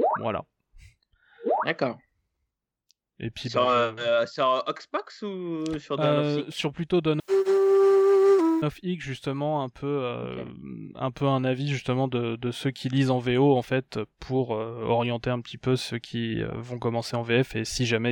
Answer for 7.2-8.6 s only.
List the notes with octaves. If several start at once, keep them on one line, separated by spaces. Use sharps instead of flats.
G4
G4
E4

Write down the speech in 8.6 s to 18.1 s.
of X justement un peu euh, un peu un avis justement de, de ceux qui lisent en VO en fait pour euh, orienter un petit peu ceux qui euh, vont commencer en VF et si jamais